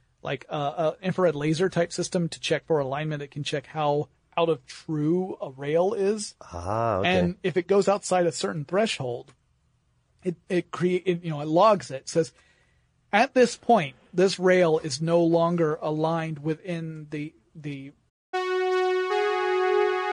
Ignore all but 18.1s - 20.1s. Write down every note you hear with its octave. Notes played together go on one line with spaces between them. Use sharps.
F#4
F#4
G#4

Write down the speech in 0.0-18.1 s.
like uh, infrared laser type system to check for alignment. It can check how out of true a rail is, Ah, okay. and if it goes outside a certain threshold, it it create it, you know it logs it says at this point this rail is no longer aligned within the the